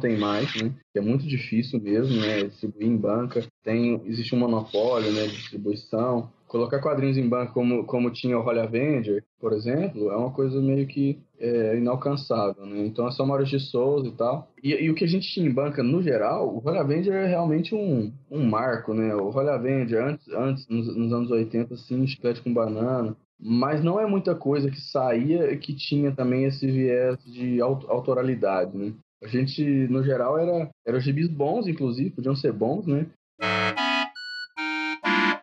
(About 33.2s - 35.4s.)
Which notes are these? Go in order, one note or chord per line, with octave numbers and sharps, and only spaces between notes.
G#2 F#3 A4 E5 G#5
B3 C#4 E5 G#5 B5
F#6
D#4 G5 F6
G3 G#3 A#3 D4 E4 F4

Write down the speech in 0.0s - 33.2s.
tem mais, né? É muito difícil mesmo, né? Distribuir em banca. Tem, existe um monopólio, né? De distribuição. Colocar quadrinhos em banca como, como tinha o Holly Avenger, por exemplo, é uma coisa meio que é, inalcançável, né? Então é só Maurício de Souza e tal. E, e, o que a gente tinha em banca, no geral, o Holly Avenger é realmente um, um marco, né? O Holly Avenger, antes, antes nos, nos anos 80, assim, chiclete com banana, mas não é muita coisa que saía que tinha também esse viés de autoralidade, né? A gente, no geral, era, era gibis bons, inclusive, podiam ser bons, né?